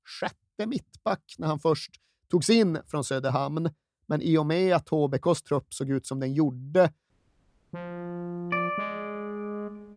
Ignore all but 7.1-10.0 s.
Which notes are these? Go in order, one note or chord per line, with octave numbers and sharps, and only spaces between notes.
F3
D5
G#3